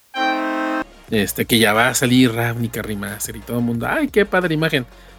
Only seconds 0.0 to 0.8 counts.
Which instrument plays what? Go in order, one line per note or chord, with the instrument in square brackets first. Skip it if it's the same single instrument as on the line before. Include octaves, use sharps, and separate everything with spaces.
[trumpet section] A3 C4 D#4 G5